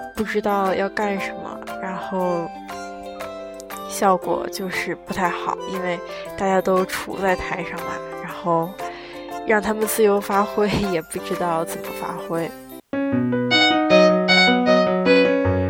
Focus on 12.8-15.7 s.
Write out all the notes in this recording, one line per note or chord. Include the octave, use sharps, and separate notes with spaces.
C#4
B2
B4
D#4 F#5
D#4
F#3 D#5
F#3
F#3 F#5
B3
F#3 D#5
F#3
C#4 B4
C#4
F#2